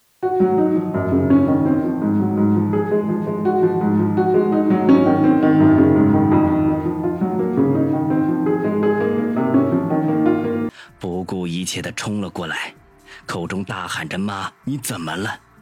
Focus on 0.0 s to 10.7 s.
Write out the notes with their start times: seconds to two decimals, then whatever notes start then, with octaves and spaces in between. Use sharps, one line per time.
0.23 F#4
0.40 F#3
0.58 D#4
0.76 F3
0.94 F#2
1.12 C#3
1.30 C#4
1.48 D#3
1.65 C4
1.84 F3
2.02 G#2
2.20 F#3
2.37 G#2
2.56 F3
2.73 G#4
2.92 G#3
3.09 F3
3.27 G#3
3.45 F#4
3.63 F3
3.81 G#2
3.99 F3
4.17 F#4
4.34 G#3
4.52 D#4
4.70 F#3
4.89 C#4
5.06 D#3
5.24 C4
5.43 D#3
5.60 F#2
5.78 C#3
5.96 G#2
6.14 D#3
6.32 F2
6.50 D#3
6.68 D#4
6.85 F3
7.03 F4
7.21 F#3
7.39 A#3
7.57 C#3
7.75 D#4
7.93 D#3
8.10 C4
8.28 F3
8.46 G#4
8.64 G#3
8.83 G#4
9.00 A#3
9.18 A#3
9.36 C3
9.54 C#4
9.72 F3
9.90 D#3
10.08 A#3
10.26 F4
10.44 A#3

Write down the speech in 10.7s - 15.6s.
不顾一切的冲了过来，口中大喊着：“妈，你怎么了？”